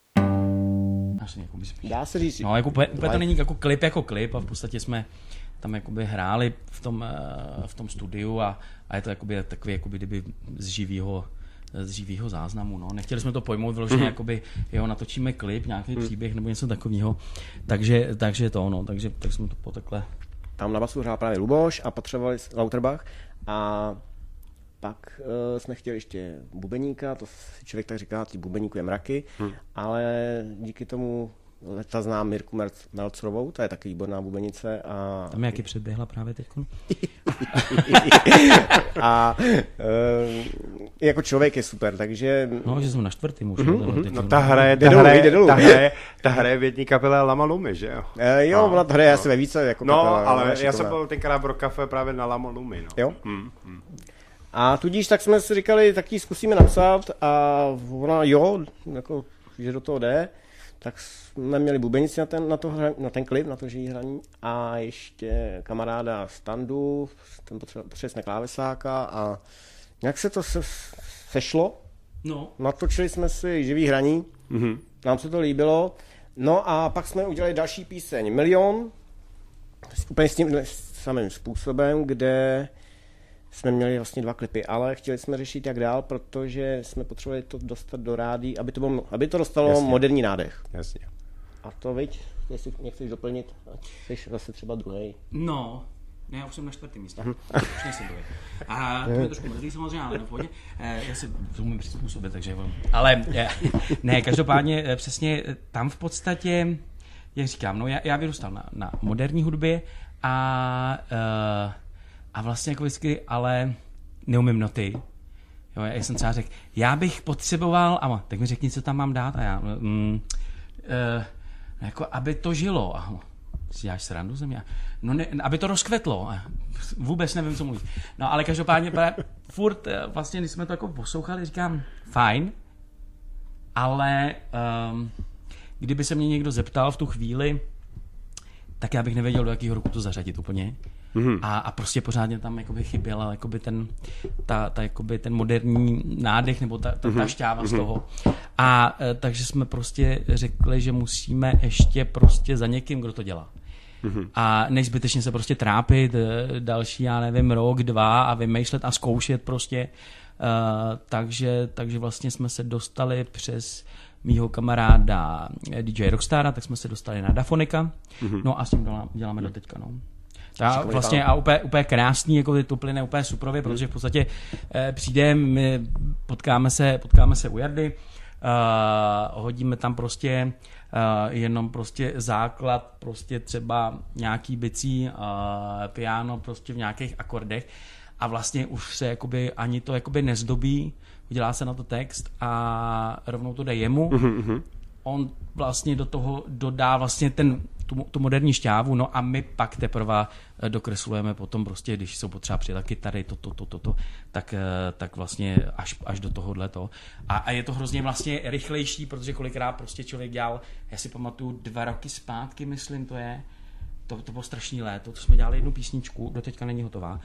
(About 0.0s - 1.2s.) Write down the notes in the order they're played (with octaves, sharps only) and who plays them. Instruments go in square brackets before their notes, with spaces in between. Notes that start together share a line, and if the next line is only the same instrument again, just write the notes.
[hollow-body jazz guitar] G2